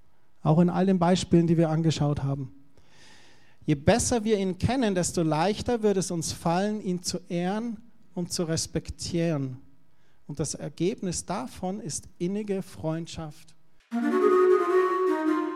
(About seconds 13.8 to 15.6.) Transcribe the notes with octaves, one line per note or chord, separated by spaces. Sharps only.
A#3
D4
F#4
G#4
F#4
G#4
F4
F#4
D#4
F4